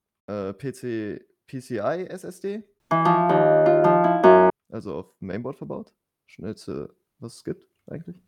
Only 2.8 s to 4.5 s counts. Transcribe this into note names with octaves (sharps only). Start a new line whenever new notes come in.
E3
F3
D#2
F4
F3
E4
F#2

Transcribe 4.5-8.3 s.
also auf Mainboard verbaut. Schnellste, was es gibt, eigentlich.